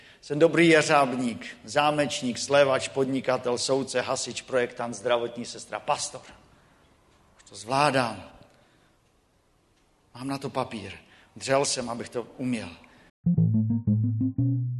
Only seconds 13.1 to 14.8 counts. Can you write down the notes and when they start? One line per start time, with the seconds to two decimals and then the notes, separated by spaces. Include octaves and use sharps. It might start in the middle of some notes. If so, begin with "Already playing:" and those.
13.26 F3
13.37 A2 E3
13.54 A3
13.70 A#3
13.87 A2 G#3
14.04 B3
14.21 C4
14.38 B2 C#4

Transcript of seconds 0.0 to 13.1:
jsem dobrý jeřábník, zámečník, slevač, podnikatel, soudce, hasič, projektant, zdravotní sestra, pastor. Už to zvládám. Mám na to papír. Dřel jsem, abych to uměl.